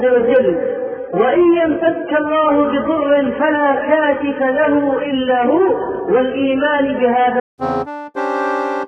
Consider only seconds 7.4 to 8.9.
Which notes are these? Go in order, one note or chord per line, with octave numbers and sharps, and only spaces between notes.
E2 C#3 C4
D4
C#4 D4 G4 C5